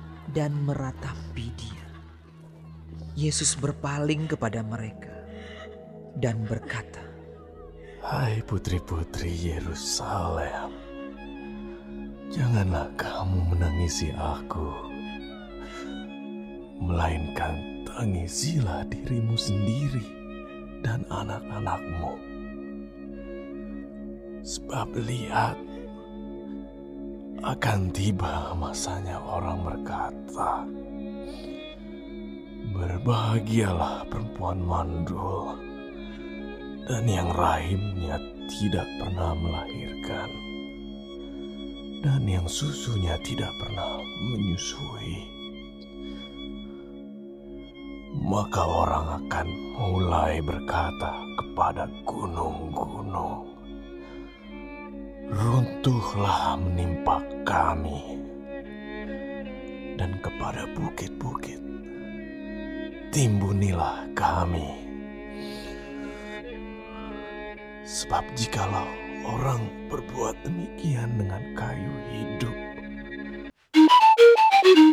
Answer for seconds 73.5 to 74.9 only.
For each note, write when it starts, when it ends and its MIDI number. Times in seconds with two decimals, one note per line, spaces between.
73.75 73.86 63
73.88 73.98 83
74.01 74.12 81
74.18 74.36 70
74.36 74.51 81
74.51 74.62 79
74.63 74.75 66
74.75 74.89 63